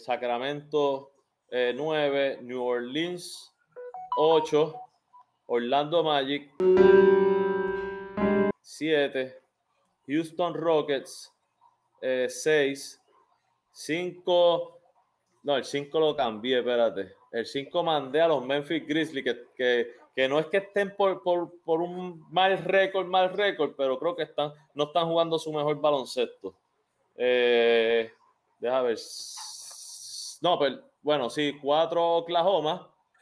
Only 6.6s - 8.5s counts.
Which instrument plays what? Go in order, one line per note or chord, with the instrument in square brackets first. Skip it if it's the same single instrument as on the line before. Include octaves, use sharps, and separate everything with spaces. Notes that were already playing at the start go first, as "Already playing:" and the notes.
Already playing: [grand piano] F#3
G3
G#3
G3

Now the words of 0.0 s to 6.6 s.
Sacramento eh, 9, New Orleans 8, Orlando Magic